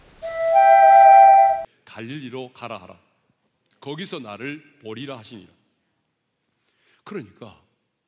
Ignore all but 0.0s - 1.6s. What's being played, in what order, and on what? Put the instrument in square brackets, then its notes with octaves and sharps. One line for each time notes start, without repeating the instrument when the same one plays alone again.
[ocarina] E5
[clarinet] G5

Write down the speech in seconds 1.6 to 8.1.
갈릴리로 가라 하라. 거기서 나를 보리라 하시니라. 그러니까